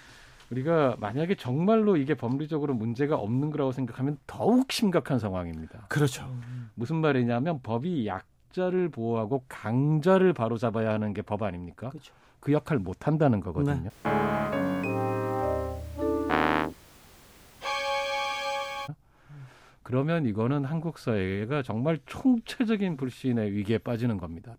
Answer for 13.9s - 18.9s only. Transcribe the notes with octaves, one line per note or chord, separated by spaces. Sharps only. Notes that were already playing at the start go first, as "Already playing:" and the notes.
D2 A2 G#3 D5 G#5
G1 F#3 C#4 C#5
A2 C4 D#4 G4 D#7
D#2 D5 D#5
C#4 D4 E4 A4
D#2 C4 F#5
C#5 G#5 C#6 D6 G6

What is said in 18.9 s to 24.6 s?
네. 그러면 이거는 한국 사회가 정말 총체적인 불신의 위기에 빠지는 겁니다.